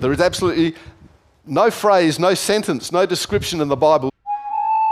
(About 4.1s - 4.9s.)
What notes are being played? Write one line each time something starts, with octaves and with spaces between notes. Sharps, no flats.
G#5
A5